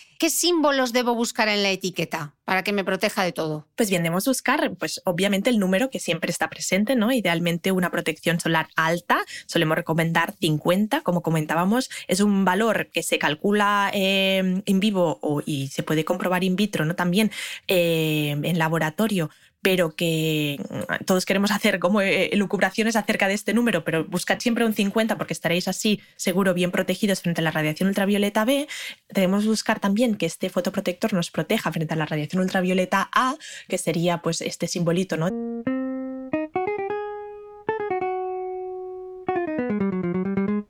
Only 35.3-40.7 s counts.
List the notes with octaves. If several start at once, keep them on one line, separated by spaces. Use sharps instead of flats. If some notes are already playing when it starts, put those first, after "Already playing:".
Already playing: A#3
C4
D#4
F#4
G#4
G4
G#4
A4
G#4
F#4
F#4
F#4
F4
D#4
B3
G#3
G3
F#3
F3
F#3
G3
G3
G#3